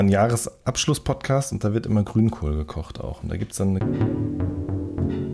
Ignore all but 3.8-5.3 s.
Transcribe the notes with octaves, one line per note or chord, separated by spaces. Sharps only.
E2 A2 D3 F#3 C#4 F#4
A2
F#2
G2
F#2 C#3 F#3 A3 C#4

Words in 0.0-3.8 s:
einen Jahresabschluss-Podcast und da wird immer Grünkohl gekocht auch. Und da gibt es dann eine